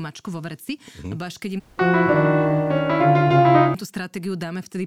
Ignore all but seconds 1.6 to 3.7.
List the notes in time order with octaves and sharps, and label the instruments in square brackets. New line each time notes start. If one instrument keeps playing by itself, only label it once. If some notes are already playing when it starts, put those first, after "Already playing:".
[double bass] F3 [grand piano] F#4
[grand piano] E4
[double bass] D#3 [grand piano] D4
[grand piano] C#4
E4
[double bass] D3 [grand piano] F4
[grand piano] F4
[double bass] C#3 [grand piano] F4
[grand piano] E4
D#4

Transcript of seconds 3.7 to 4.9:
im tú stratégiu dáme, vtedy